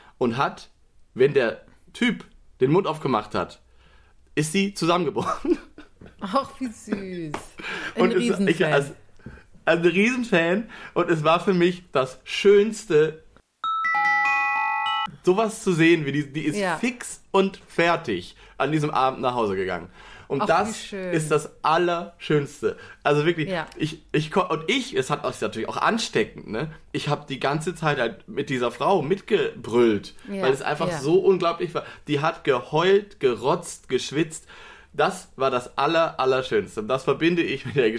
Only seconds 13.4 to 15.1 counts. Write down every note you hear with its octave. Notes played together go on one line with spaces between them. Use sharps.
E6
B6
G#5
B6
C#6 D#7
A5
E6 F#7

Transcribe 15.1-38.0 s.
sowas zu sehen, wie die, die ist ja. fix und fertig an diesem Abend nach Hause gegangen. Und Ach, das ist das Allerschönste. Also wirklich, ja. ich, ich, und ich, es hat es natürlich auch ansteckend, ne? Ich habe die ganze Zeit halt mit dieser Frau mitgebrüllt, ja. weil es einfach ja. so unglaublich war. Die hat geheult, gerotzt, geschwitzt das war das aller, allerschönste. Und das verbinde ich mit Helge